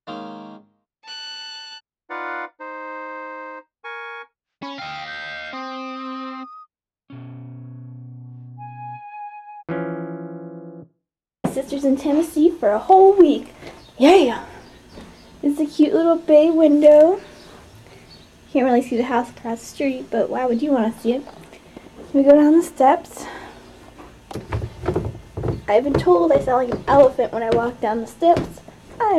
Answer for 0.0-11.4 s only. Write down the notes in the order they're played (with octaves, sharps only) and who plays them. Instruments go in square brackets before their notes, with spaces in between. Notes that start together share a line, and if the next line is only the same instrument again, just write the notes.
[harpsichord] D#3 G#3 A#3 C#4 D#4
[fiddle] A5 F#6
[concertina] D#4 F4 B4 D5 F5 F#5
D#4 C5
A#4 G#5 C#6
[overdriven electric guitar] C#4 [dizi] B5
[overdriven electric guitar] D#5 F5 [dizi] G5
[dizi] G6
[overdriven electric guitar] C4 [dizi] D#6
[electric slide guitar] B2 C#4
[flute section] G#5
[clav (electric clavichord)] E3 F3 C#4